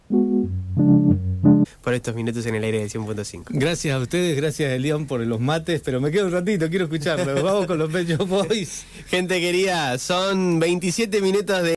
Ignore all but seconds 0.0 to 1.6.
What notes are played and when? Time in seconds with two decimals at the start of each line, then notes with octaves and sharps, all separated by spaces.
0.10 G#3 B3 F#4
0.44 F#2
0.77 C#3 F3 G#3 D4
1.10 F#2
1.43 C#3 F3 G#3 D4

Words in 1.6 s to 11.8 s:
por estos minutos en el aire del 100.5. Gracias a ustedes, gracias Elian por los mates, pero me quedo un ratito, quiero escucharlo. Vamos con los Pechos Boys. Gente querida, son 27 minutos de...